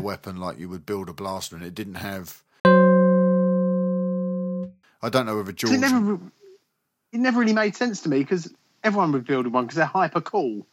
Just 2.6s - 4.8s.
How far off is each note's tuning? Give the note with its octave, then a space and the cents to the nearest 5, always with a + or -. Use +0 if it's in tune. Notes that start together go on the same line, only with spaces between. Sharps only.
F#3 +0 C5 +0